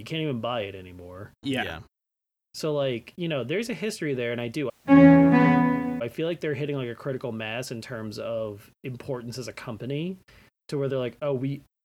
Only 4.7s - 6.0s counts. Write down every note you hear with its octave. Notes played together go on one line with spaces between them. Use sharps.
E2 C#3 E3 C#4
B3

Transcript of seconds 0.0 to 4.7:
You can't even buy it anymore. yeah, So like you know, there's a history there, and I do.